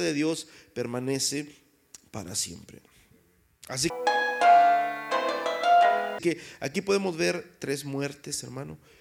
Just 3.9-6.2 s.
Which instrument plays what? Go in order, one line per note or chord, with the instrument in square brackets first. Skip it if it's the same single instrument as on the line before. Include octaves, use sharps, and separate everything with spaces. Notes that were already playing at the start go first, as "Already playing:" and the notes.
Already playing: [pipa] E3 B3
G#5
D3 A3 F5
C3 E3 A3 C5
D5
E5
F5
C3 G#3 B3